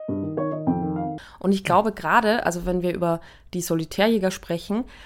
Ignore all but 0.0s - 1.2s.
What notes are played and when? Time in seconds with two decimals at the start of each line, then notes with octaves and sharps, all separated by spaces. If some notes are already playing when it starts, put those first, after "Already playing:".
Already playing: D#5
0.08 G2
0.22 D#3
0.37 D#3 C#5
0.52 D#3 D#5
0.67 F2 G5
0.82 D#3
0.96 F5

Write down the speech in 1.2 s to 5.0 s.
Und ich glaube gerade, also wenn wir über die Solitärjäger sprechen,